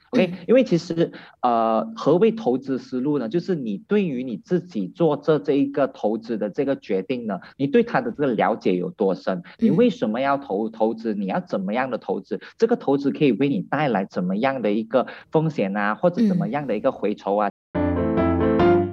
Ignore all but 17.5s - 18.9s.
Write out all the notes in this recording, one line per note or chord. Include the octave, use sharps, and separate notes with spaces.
F2 D4
E3 A3 C4
F2 E4
E3 A3 C4
G2 F3 F4